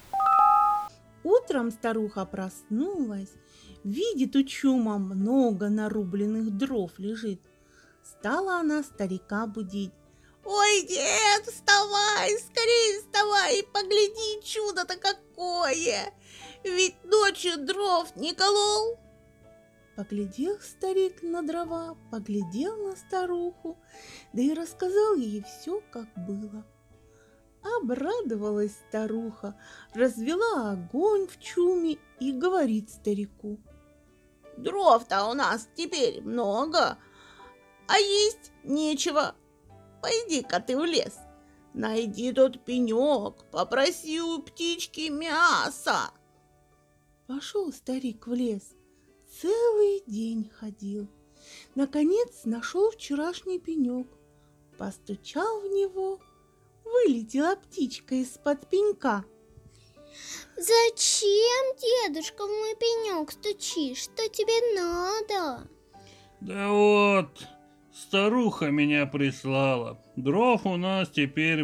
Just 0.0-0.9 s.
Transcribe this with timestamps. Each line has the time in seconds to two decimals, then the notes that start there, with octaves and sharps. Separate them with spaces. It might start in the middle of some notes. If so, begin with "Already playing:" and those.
0.13 G5
0.20 D#6
0.26 E6
0.33 D#6
0.39 G#5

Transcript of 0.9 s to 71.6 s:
Утром старуха проснулась, видит у чума много нарубленных дров лежит. Стала она старика будить. Ой, дед, вставай, скорее вставай, погляди, чудо-то какое! Ведь ночью дров не колол. Поглядел старик на дрова, поглядел на старуху, да и рассказал ей все, как было. Обрадовалась старуха, развела огонь в чуме и говорит старику. Дров-то у нас теперь много, а есть нечего. Пойди-ка ты в лес, найди тот пенек, попроси у птички мяса. Пошел старик в лес, целый день ходил. Наконец нашел вчерашний пенек, постучал в него– вылетела птичка из-под пенька. Зачем, дедушка, в мой пенек стучишь? Что тебе надо? Да вот, старуха меня прислала. Дров у нас теперь